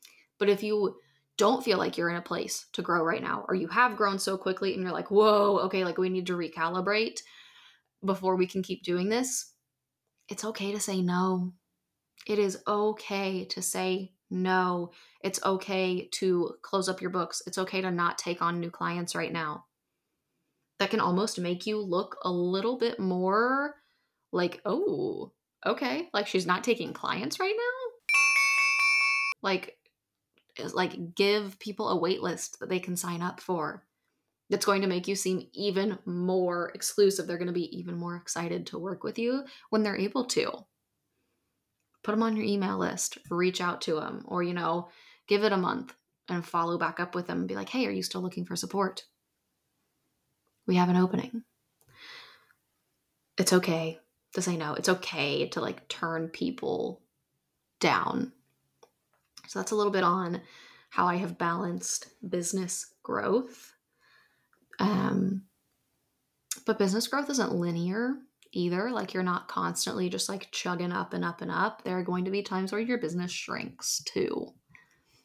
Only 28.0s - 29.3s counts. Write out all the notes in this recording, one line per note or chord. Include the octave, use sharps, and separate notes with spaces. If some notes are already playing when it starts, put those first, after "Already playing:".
D7
C#6 E7
C#6 C#7
C#6 C#7
C#6 D7
C#6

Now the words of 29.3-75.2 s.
Like, like give people a wait list that they can sign up for. That's going to make you seem even more exclusive. They're going to be even more excited to work with you when they're able to put them on your email list, reach out to them, or, you know, give it a month and follow back up with them and be like, hey, are you still looking for support? We have an opening. It's okay to say no. It's okay to like turn people down. So that's a little bit on how I have balanced business growth. Um, but business growth isn't linear either. Like you're not constantly just like chugging up and up and up. There are going to be times where your business shrinks too.